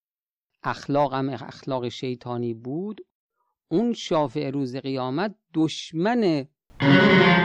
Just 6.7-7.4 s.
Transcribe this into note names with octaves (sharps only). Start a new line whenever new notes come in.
C#3
F#3
G#3
F#3
F3